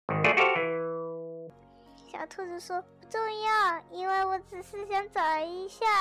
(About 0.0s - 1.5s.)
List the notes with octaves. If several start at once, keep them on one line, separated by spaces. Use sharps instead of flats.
G#1 D#3
A3 F4 F#4 G#4 D5 F#5
F#4 G4 A4 C5 F5
E3